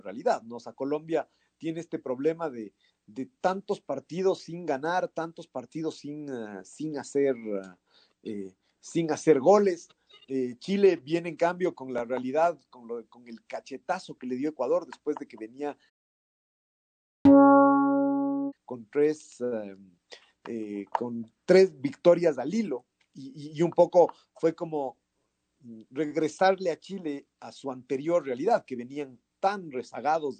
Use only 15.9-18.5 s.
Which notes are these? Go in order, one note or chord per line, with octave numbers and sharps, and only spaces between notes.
C#4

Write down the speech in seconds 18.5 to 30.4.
con tres eh, con tres victorias al hilo y, un poco fue como regresarle a Chile a su anterior realidad, que venían tan rezagados